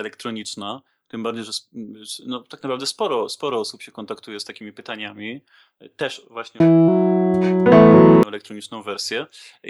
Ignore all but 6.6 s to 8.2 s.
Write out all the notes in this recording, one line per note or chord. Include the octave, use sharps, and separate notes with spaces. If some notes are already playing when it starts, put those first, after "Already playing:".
Already playing: E3 E4
F#3
B3
E3 A3
F#3